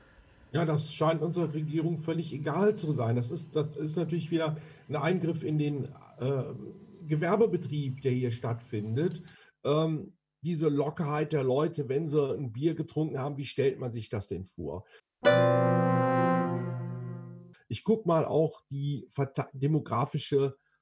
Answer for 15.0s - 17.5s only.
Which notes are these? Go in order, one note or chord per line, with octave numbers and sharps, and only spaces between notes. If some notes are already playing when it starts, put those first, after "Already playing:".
B2 F3 C4 B4 D5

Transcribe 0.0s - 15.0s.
Ja, das scheint unserer Regierung völlig egal zu sein. Das ist, das ist natürlich wieder ein Eingriff in den äh, Gewerbebetrieb, der hier stattfindet. Ähm, diese Lockerheit der Leute, wenn sie ein Bier getrunken haben, wie stellt man sich das denn vor?